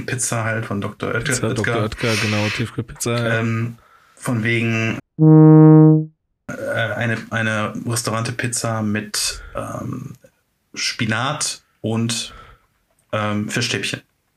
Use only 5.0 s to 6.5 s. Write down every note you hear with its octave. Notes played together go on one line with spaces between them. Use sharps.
D#3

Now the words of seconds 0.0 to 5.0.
Pizza halt von Dr. Oetker. Pizza, Dr. Oetker, genau, Tiefkühlpizza. Ähm, von wegen